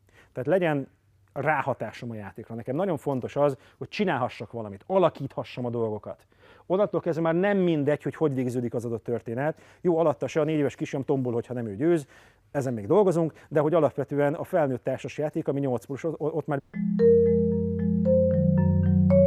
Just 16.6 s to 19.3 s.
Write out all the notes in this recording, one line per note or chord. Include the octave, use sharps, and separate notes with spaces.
F3 G#3
F#2 A#4
F3 G#3
F#2
F3 G#3
F#2 C5
D#3 F#3
F#2
D#3 F#3
C#5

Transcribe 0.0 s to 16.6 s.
Tehát legyen ráhatásom a játékra. Nekem nagyon fontos az, hogy csinálhassak valamit, alakíthassam a dolgokat. Onnantól kezdve már nem mindegy, hogy hogy végződik az adott történet. Jó, alatta se a négy éves kisfiam tombol, hogyha nem ő győz, ezen még dolgozunk, de hogy alapvetően a felnőtt társas játék, ami 8 plusz, ott már